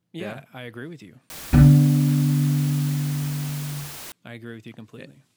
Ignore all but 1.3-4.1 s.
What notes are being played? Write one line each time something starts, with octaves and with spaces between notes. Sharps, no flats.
D3 B3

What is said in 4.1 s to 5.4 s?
I agree with you completely.